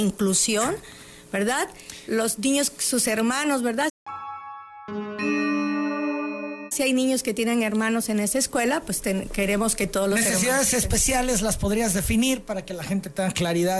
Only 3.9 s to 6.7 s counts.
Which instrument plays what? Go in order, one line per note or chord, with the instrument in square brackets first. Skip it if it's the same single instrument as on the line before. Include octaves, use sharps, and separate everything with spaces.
[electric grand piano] G#5 C#6 E6
G#3
[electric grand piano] G#3 [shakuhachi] D4 [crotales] A#6 D#7 E7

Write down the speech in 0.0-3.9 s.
inclusión. ¿verdad? Los niños, sus hermanos, ¿verdad?